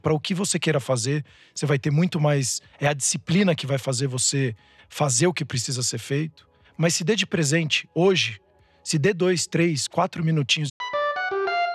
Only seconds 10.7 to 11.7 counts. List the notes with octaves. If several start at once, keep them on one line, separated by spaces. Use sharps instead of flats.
B5
D5
F#5
G4
F5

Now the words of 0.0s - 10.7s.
para o que você queira fazer, você vai ter muito mais é a disciplina que vai fazer você fazer o que precisa ser feito. Mas se dê de presente hoje, se dê dois, três, quatro minutinhos